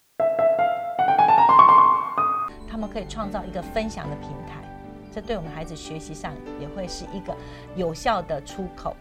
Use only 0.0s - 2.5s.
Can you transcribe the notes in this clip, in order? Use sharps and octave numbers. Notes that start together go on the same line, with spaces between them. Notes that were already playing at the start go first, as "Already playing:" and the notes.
E5
E5
F5
F#5
G5
G#5
A5
A#5
C6
C#6
C6
C#6
D#6